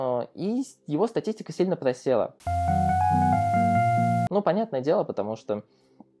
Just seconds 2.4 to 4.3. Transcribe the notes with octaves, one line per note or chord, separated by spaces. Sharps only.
F2 F5
D#3 F#3 F#5
F#2 F#5
G#5
D#3 F#3 B3
F#5
G#2 F5
F#3 A#3 F5
A#2 F5
F3 A#3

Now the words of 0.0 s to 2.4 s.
и его статистика сильно просела.